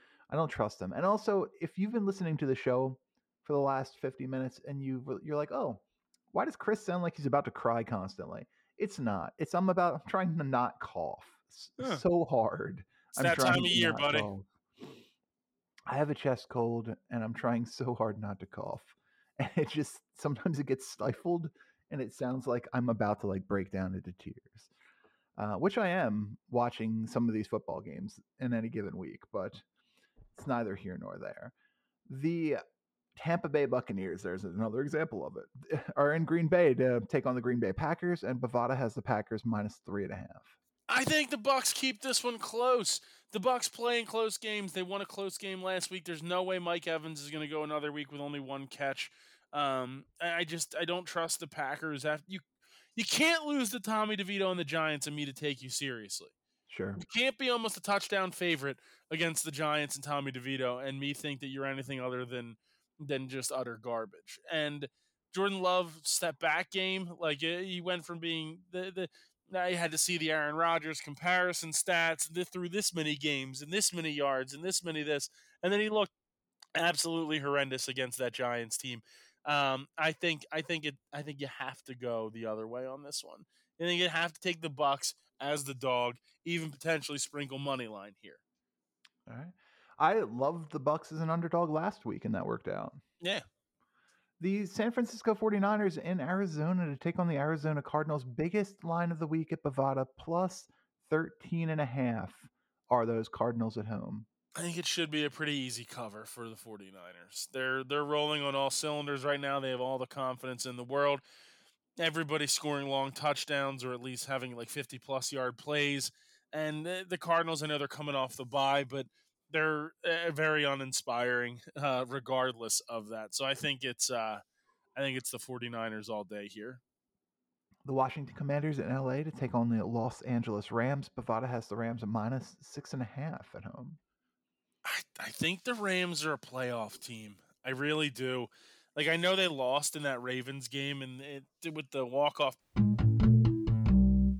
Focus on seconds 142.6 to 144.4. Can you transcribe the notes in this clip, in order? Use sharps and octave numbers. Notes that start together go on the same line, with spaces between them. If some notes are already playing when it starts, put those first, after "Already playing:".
A2 G#3
A2 C#4
A#2 A3
E4
A2
C2 G3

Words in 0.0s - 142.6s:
I don't trust them. And also, if you've been listening to the show for the last 50 minutes and you you're like, "Oh, why does Chris sound like he's about to cry constantly?" It's not. It's I'm about I'm trying to not cough so hard. It's I'm that time of year, buddy. Cough. I have a chest cold and I'm trying so hard not to cough. And it just sometimes it gets stifled and it sounds like I'm about to like break down into tears. Uh, which I am watching some of these football games in any given week, but it's neither here nor there. The Tampa Bay Buccaneers, there's another example of it, are in Green Bay to take on the Green Bay Packers, and Bovada has the Packers minus three and a half. I think the Bucks keep this one close. The Bucks playing close games. They won a close game last week. There's no way Mike Evans is going to go another week with only one catch. Um, I just I don't trust the Packers. After you, you can't lose to Tommy DeVito and the Giants and me to take you seriously. Sure. You can't be almost a touchdown favorite against the Giants and Tommy DeVito and me think that you're anything other than than just utter garbage. And Jordan Love step back game, like he went from being the the now you had to see the Aaron Rodgers comparison stats through this many games and this many yards and this many this, and then he looked absolutely horrendous against that Giants team. Um, I think I think it I think you have to go the other way on this one. I think you have to take the Bucks as the dog, even potentially sprinkle money line here. All right. I loved the Bucks as an underdog last week and that worked out. Yeah. The San Francisco 49ers in Arizona to take on the Arizona Cardinals. Biggest line of the week at Bovada plus 13 and a half are those Cardinals at home. I think it should be a pretty easy cover for the 49ers. They're they're rolling on all cylinders right now. They have all the confidence in the world. Everybody's scoring long touchdowns or at least having like 50 plus yard plays. And the Cardinals, I know they're coming off the bye, but they're uh, very uninspiring uh, regardless of that. So I think it's uh, I think it's the 49ers all day here. The Washington Commanders in LA to take on the Los Angeles Rams. Bovada has the Rams a minus six and a half at home. I, I think the Rams are a playoff team. I really do. Like I know they lost in that Ravens game and it, with the walk off